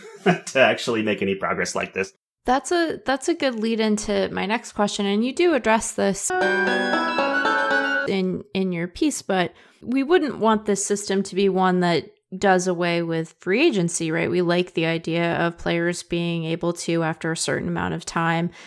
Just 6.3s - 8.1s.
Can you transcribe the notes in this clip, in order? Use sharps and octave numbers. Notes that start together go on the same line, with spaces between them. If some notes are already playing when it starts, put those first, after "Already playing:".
Already playing: F#4
G3 G6
B3 G#6
E4
E6
C#4 F6
F#6
A4 G6
G6
C#4 F#6
F6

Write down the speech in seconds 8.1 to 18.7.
in in your piece but we wouldn't want this system to be one that does away with free agency, right? We like the idea of players being able to, after a certain amount of time,